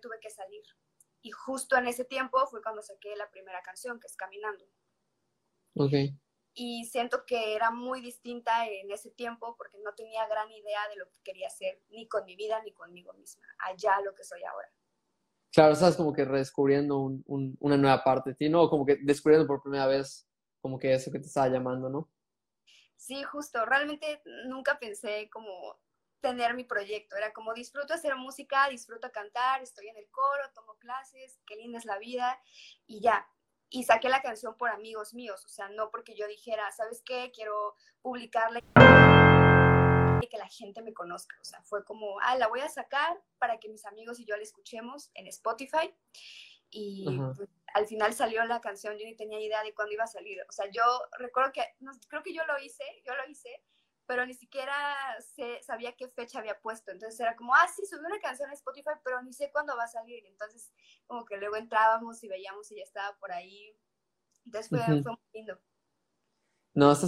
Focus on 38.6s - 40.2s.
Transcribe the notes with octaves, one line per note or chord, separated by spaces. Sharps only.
F1 C5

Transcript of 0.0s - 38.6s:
tuve que salir. Y justo en ese tiempo fue cuando saqué la primera canción, que es Caminando. Y siento que era muy distinta en ese tiempo porque no tenía gran idea de lo que quería hacer, ni con mi vida, ni conmigo misma, allá lo que soy ahora. Claro, estás como que redescubriendo una nueva parte de ti, ¿no? Como que descubriendo por primera vez como que eso que te estaba llamando, ¿no? Sí, justo. Realmente nunca pensé como tener mi proyecto. Era como disfruto hacer música, disfruto cantar, estoy en el coro, tomo clases, qué linda es la vida y ya y saqué la canción por amigos míos, o sea, no porque yo dijera, ¿sabes qué? Quiero publicarla